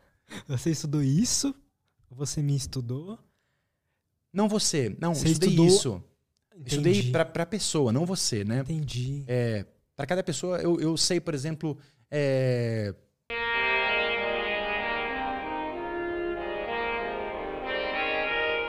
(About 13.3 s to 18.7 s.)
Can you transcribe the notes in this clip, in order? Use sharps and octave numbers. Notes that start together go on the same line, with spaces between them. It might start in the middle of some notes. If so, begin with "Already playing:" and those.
Already playing: A#3
C3 G3
A#2 G#3
A#2 G3 G#3
G2 G3
G#2 D#3 G3 A#3
G2 G3 C4
F2 C3 D#3 D#4
F2 C#3 G#3 F4
C3 F3 G#3
G#2 G3 G#3
G#2 F3 G#3 A#3
C3 F3 G#3
F2 D#3 G3
G#2 G3 C4
G#2 D#3 G#3 C#4
G2 F3 G#3 A#4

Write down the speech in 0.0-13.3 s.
Você estudou isso? Você me estudou? Não você, não, Você estudei estudou- isso. Estudei Entendi. para a pessoa, não você, né? Entendi. É, para cada pessoa, eu, eu sei, por exemplo, é,